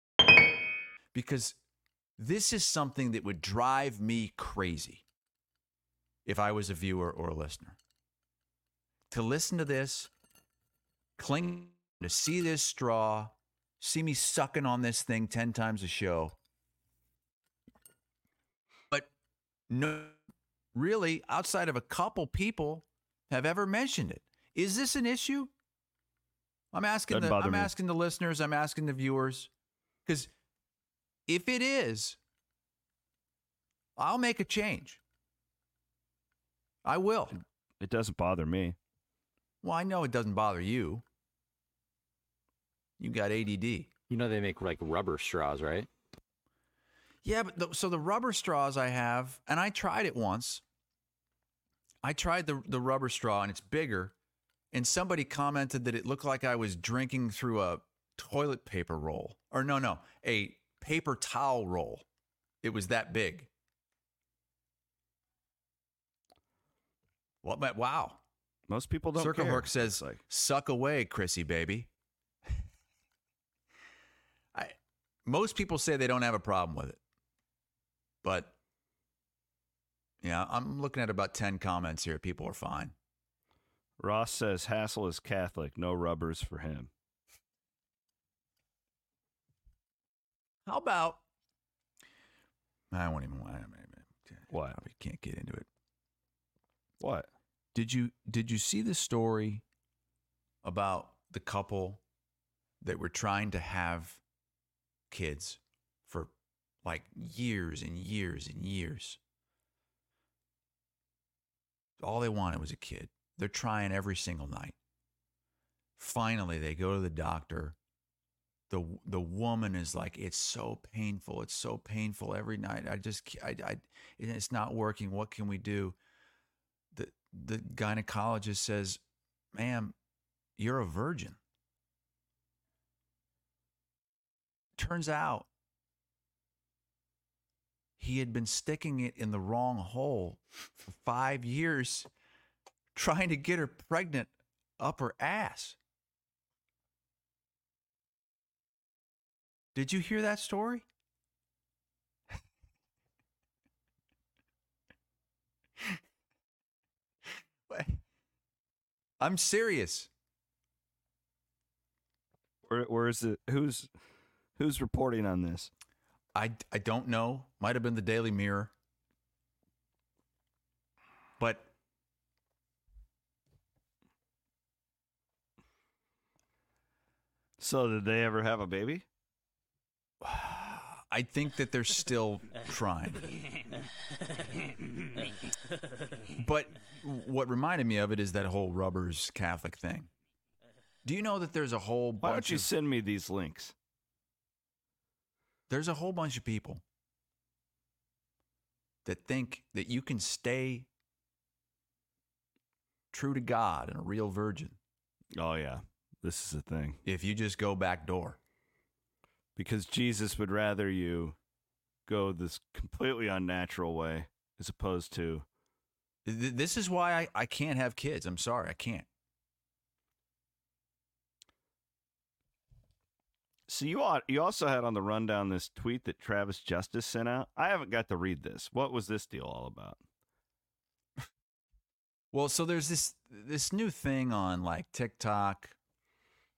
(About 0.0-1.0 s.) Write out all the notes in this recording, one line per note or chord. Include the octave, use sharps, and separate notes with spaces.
G7
D#7
C#7